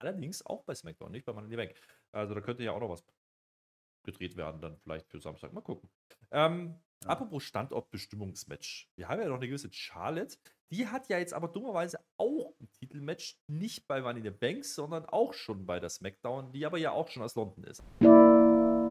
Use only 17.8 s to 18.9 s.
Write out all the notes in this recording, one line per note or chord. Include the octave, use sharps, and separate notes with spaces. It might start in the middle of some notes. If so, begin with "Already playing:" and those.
A#3 E4 D5